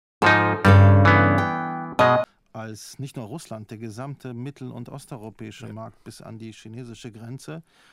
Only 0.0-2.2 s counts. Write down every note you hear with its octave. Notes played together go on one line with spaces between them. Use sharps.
G#2 F3 D#4 A4
G2 C#3 G3 A4
E3 B3
G5
B2 G#3 D#5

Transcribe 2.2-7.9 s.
als nicht nur Russland, der gesamte mittel- und osteuropäische ja. Markt bis an die chinesische Grenze.